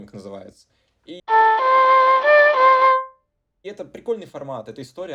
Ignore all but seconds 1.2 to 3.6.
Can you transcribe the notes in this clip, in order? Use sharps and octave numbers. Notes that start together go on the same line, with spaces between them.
A4
C5
D5
C5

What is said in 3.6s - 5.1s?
это прикольный формат. Эта история,